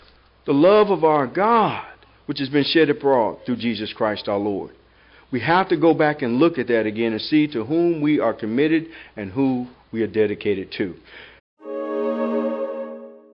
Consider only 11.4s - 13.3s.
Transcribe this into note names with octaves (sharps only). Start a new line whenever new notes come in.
A#3 D#4 G#4 C#5